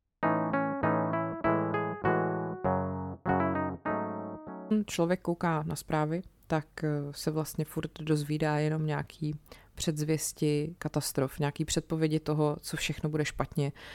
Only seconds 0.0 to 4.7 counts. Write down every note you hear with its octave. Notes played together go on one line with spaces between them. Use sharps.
A2 E3 A3 C#4 D#4
C#4
A2 E3 A3 C#4 D#4
E4
A2 E3 G#3 E4
G#4
A2 E3 G#3 F#4
F#2 C#3 F#3
F#2 C#3 F#3 F#4
E4
D#4
G#2 F#3 A3 C#4 D#4
F#3 A3 C#4